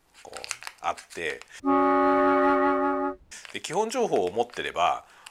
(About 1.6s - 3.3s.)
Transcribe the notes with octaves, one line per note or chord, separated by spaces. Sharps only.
C#4 F#4 D5 D#6